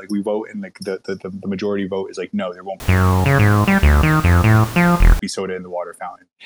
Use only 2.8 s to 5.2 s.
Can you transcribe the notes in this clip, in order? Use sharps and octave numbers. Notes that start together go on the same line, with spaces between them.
F#2
C#3
G#2
G3
D2
D#3
F2
A2
F3
E1